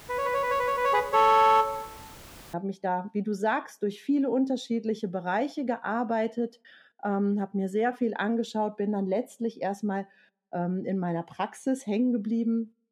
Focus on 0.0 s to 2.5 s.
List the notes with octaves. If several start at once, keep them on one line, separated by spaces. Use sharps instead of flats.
B4
C#5
B4
C#5
B4
C#5
B4
C#5
B4
C#5
G#4 B4
A4 C#5